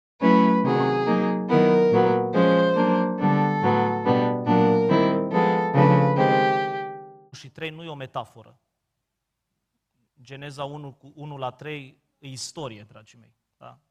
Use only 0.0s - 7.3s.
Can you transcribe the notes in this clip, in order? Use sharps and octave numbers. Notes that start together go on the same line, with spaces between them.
F#3 A3 C#4 E4 B4
C3 D#3 F#3 G#4
F#3 A#3 D#4
D#3 F#3 B3 E4 A#4
A#2 F#3 B3
F3 G#3 C#4 C5
F#3 A#3 D4
D3 G3 B3 D4 A4
A2 F#3 B3
B2 G3 B3 D4
A#2 F#3 B3 D4 A#4
D#3 G3 C4 E4
F3 G#3 B3 A4
C#3 F3 A3 D4 B4
D#3 G#3 C4 G4